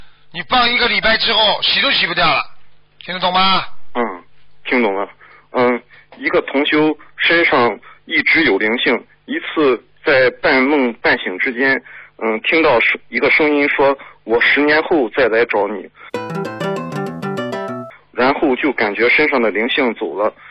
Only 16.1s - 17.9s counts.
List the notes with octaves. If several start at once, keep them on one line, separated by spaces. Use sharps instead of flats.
A2 B4
E3
G3
A2 C5
E3 G3 D5
E2 C5
D3 G3
E2
D3 G3
B2 D5
G3 E5
B2